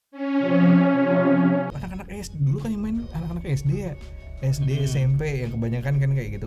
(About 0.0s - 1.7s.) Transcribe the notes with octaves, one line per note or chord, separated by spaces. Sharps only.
C#4
C3 F3
C3 F3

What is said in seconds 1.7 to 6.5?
Anak-anak SD dulu kan yang main anak-anak SD ya. SD, Hmm. SMP yang kebanyakan kan kayak gitu.